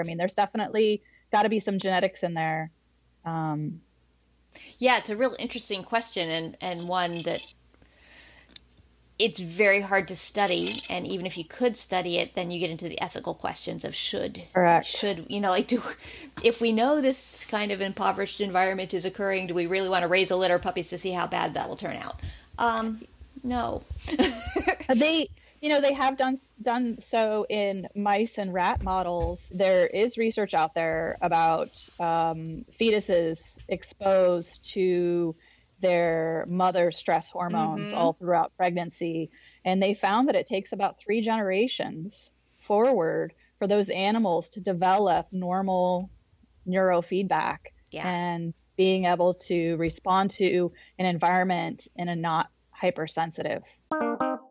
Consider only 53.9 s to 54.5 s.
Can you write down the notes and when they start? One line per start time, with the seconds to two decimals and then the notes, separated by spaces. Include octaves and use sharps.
53.91 D#4
54.01 A#3 D4
54.20 C4 D#4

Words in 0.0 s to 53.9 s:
I mean, there's definitely got to be some genetics in there. Um, yeah, it's a real interesting question and, and one that it's very hard to study and even if you could study it then you get into the ethical questions of should Correct. should you know like do if we know this kind of impoverished environment is occurring do we really want to raise a litter of puppies to see how bad that will turn out um no they you know they have done done so in mice and rat models there is research out there about um, fetuses exposed to their mother stress hormones mm-hmm. all throughout pregnancy and they found that it takes about three generations forward for those animals to develop normal neurofeedback yeah. and being able to respond to an environment in a not hypersensitive